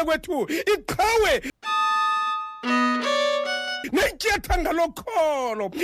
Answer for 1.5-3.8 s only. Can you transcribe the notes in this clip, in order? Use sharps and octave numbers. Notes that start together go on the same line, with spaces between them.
A5 D#6
B3 D#5
C#5 D5
F#5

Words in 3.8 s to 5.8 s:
netyetha ngalokholo